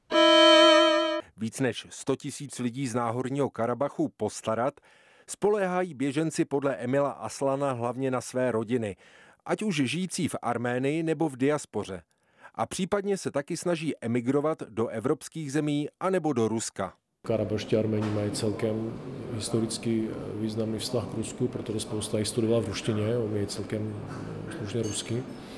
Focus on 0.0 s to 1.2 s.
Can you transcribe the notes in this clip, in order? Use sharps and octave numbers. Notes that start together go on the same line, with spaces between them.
E4 D#5